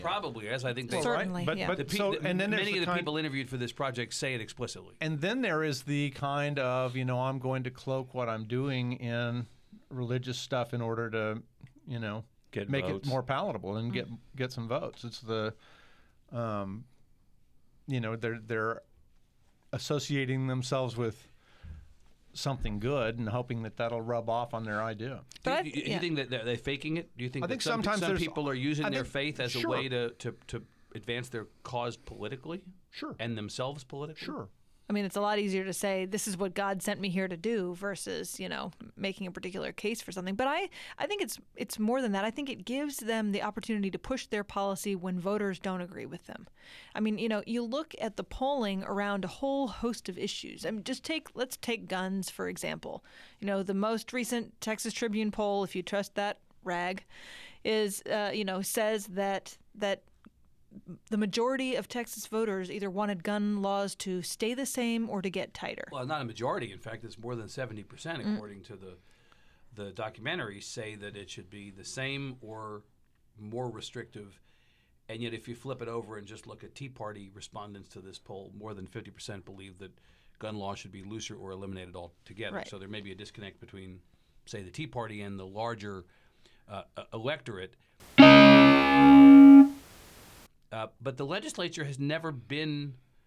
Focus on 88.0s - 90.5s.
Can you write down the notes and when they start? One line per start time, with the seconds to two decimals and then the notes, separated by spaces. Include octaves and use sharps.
88.19 C#4 D#5